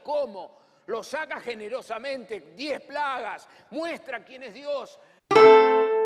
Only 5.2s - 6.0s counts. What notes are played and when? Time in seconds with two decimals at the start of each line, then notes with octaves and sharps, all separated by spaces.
5.31 G4
5.35 A3 C4 A4